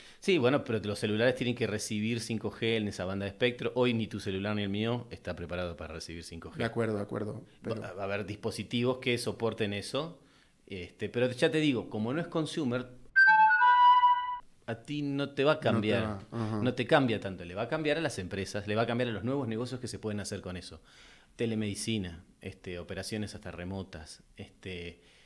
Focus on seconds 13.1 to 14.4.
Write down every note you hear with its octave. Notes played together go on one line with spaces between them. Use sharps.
G6
A5
A5
F#6
B5